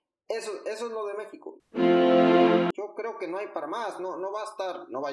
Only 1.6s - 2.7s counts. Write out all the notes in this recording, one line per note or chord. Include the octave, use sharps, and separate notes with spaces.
F3 A3 C4 E4 F4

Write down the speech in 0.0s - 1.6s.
Eso, eso es lo de México.